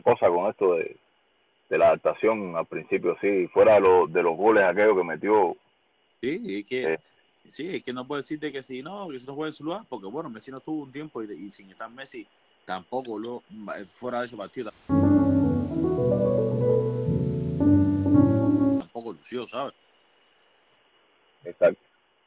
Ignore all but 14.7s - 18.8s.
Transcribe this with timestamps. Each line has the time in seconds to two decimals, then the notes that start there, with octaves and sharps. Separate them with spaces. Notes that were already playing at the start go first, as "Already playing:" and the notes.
14.89 G2 E3 A3 C#4
15.03 D4
15.17 C#4
15.30 C#4
15.43 E2 D3 A3 B3
15.71 E4
15.84 F#4
15.98 B2 G3 B4
16.11 D5
16.20 B4
16.25 C#5
16.38 A4
16.51 B2 A3 A4
16.61 B4
16.69 A4
17.06 E2 C#3 F#3 A3
17.60 G2 D3 A3 D4
18.06 D4
18.14 A2 F#3 A3 C#4
18.42 D4
18.58 C#4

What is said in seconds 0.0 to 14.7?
cosa con esto de, de la adaptación al principio sí fuera de, los de los goles aquellos que metió sí es que eh, sí es que no puede decirte que si no que si no juega en su lugar porque bueno Messi no tuvo un tiempo y, y sin estar Messi tampoco lo fuera de ese partido